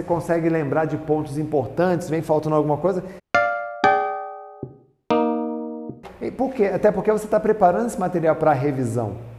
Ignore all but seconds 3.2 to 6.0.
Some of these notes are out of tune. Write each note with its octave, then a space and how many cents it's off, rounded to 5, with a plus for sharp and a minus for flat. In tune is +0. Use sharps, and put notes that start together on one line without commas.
D5 +0 F5 +0
G#4 +0 D5 +0 G5 -30
A#3 +15 D#4 +0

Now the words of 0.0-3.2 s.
consegue lembrar de pontos importantes, vem faltando alguma coisa.